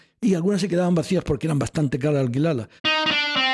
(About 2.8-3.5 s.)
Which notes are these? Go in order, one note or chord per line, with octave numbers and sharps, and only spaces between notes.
D#4
D#4
D4
C4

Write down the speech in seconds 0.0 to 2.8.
y algunas se quedaban vacías porque eran bastante caras alquilarlas.